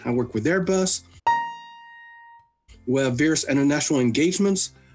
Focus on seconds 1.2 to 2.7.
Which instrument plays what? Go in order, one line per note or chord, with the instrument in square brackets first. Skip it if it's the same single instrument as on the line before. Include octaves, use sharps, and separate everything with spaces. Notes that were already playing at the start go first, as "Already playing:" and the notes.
[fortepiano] A#5